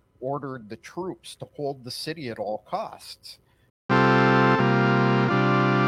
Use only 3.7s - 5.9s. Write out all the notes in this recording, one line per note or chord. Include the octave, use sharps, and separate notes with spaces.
C3 G3 C4 F4 A4
C3 G3 A#3 F4
C3 G3 D4 F4